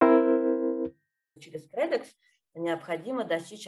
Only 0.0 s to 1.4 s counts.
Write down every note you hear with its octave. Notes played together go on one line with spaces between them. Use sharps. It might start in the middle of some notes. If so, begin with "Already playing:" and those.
C4 E4 A#4 C5